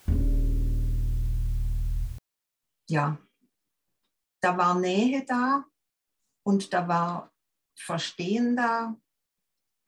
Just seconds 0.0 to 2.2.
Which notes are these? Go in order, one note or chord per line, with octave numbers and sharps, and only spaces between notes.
D#1 A#1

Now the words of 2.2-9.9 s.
ja, da war Nähe da und da war Verstehen da.